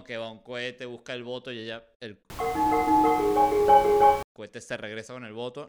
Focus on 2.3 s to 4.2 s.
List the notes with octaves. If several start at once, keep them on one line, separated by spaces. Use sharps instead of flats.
A#4 F#5 C#6
D#4
A#4 F#5 C#6
D#4
A#4 F#5 C#6
G#4
C#5 G#5 C#6
G#4
C#5 G#5 C#6
G#4
C#5 G#5 C#6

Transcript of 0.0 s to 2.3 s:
que va un cohete, busca el voto y el